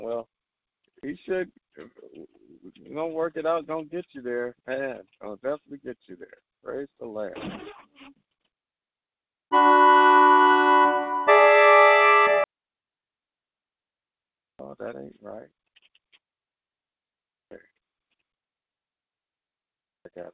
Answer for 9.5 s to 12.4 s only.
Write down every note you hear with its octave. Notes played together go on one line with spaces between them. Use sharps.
D4 F#4 B5
G#4 D5 E5 A5 D6